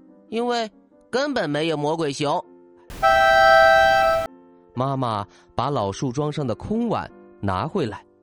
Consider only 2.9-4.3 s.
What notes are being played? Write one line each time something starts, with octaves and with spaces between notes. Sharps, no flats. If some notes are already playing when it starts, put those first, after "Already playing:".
E5 G5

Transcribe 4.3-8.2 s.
妈妈把老树桩上的空碗拿回来，